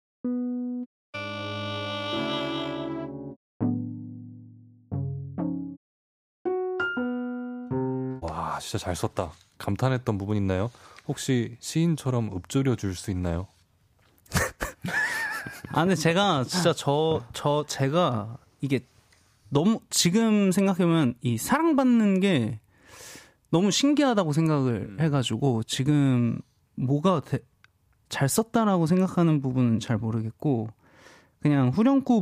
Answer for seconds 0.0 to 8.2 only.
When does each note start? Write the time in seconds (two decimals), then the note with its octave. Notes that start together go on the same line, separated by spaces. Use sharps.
0.25 B3
1.14 G#2 D4
2.13 D2 C#3 E4
3.61 A2 D#3 F#3 B3 D4
4.92 G2 C#3
5.38 F3 C#4 D#4
6.45 F#4
6.80 F6
6.97 B3
7.71 C3